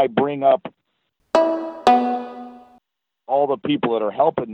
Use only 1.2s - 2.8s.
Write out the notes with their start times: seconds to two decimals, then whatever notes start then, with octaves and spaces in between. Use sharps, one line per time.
1.35 E4
1.87 B3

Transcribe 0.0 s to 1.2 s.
I bring up